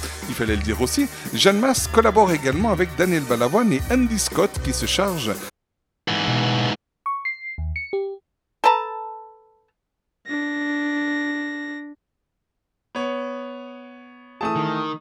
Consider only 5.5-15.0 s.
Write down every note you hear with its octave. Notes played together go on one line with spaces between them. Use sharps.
G#2 E3
B2
C#6
C7
D#2
C#7
G4
A4 B4 A5 A#5
D4 A#6
B3 C#5
E3 A3 G#4 A5 D#6
D#3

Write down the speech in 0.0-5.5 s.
Il fallait le dire aussi. Jeanne Masse collabore également avec Daniel Balavoine et Andy Scott qui se chargent